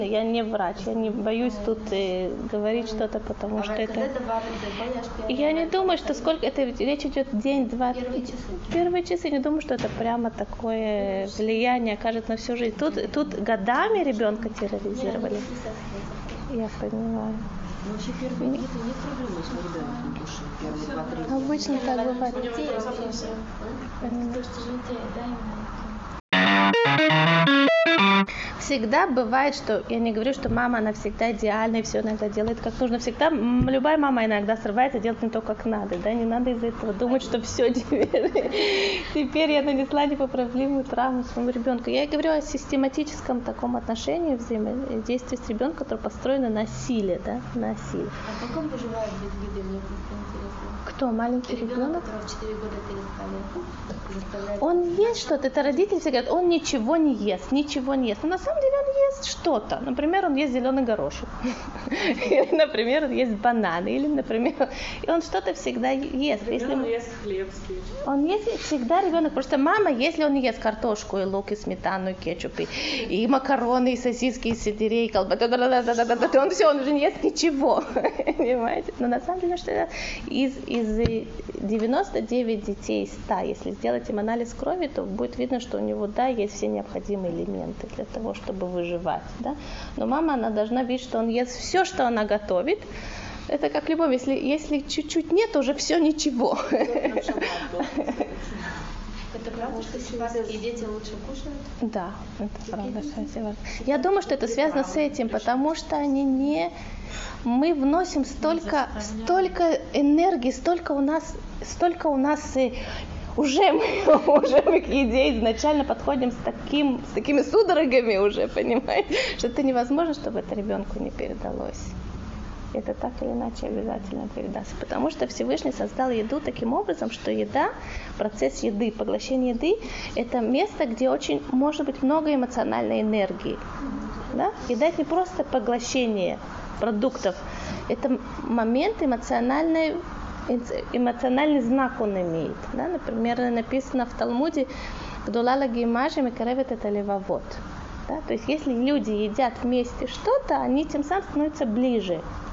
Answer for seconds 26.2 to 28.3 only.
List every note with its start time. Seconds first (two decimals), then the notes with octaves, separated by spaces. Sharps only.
26.33 F#2
26.46 G2
26.74 A#4
26.85 C#3
26.98 D#4
27.10 D#3
27.26 E3
27.47 C#4
27.68 E5
27.86 E4
27.99 G3